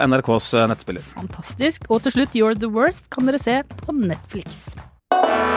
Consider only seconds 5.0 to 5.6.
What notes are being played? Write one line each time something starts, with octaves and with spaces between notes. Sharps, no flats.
F#4
E2 B2 A3 E4